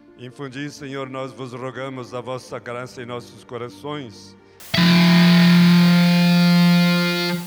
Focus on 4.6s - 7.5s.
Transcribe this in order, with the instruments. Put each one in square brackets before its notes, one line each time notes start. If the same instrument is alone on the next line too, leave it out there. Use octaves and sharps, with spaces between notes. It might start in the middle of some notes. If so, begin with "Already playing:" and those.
[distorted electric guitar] F3 E5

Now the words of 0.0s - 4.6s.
Infundi, Senhor, nós vos rogamos a vossa graça em nossos corações,